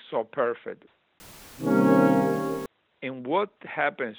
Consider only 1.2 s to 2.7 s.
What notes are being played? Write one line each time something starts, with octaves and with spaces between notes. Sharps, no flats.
C3 D#3 G3 A#3 C#4